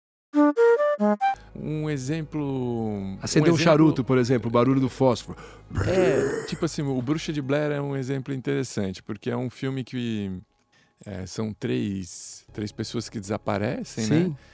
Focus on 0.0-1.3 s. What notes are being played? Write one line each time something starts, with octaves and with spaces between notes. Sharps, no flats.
D4
A#4
D5
G#3
G5